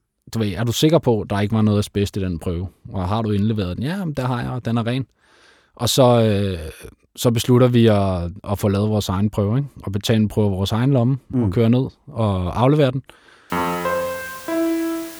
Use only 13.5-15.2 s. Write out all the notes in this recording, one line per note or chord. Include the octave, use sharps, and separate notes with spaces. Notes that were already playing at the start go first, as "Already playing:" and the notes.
F2
C5
E4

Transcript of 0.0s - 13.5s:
du ved, er du sikker på, at der ikke var noget asbest i den prøve? Og har du indleveret den? Ja, men der har jeg, og den er ren. Og så, øh, så beslutter vi at, at få lavet vores egen prøve, ikke? og betale en prøve vores egen lomme, mm. og køre ned og aflevere den.